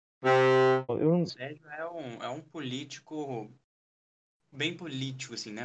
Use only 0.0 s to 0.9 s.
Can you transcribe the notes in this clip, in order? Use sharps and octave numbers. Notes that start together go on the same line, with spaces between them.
C3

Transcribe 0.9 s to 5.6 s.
O eu não... Sérgio é um, é um político bem político, assim, né?